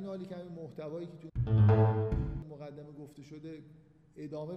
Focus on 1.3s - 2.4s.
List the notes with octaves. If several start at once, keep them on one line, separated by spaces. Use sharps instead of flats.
A#2
A2
G#2
A2
D3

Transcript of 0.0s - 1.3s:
حالی که همین محتوایی که توی